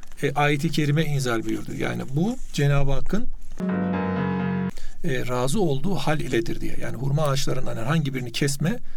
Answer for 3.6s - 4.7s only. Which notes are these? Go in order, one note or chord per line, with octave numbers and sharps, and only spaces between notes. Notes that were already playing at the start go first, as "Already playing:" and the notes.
Already playing: F#3 G#3
G1
F#2
C#3
C#3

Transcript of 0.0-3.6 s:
e, ayeti kerime inzal buyurdu. Yani bu Cenab-ı Hakk'ın